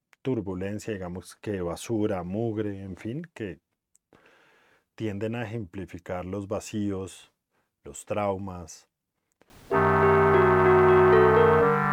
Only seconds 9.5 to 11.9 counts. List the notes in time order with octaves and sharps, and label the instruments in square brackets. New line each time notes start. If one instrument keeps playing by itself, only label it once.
[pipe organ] F#2 D#3 A3 [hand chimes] G4
[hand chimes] G4
F#4
F#4
F#4
A4
A#4
[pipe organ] D3 G3